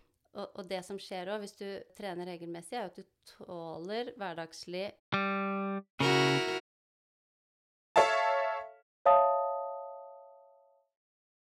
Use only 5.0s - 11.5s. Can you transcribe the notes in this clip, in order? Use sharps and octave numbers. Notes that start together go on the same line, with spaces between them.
G3
C#3 E4 F#4 A#4
A4 C#5 E5 F5 A5
C#5 E5 F5 A5 D#6 A6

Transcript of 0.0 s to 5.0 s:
Og, og det som skjer òg hvis du trener regelmessig, er jo at du tåler hverdagslig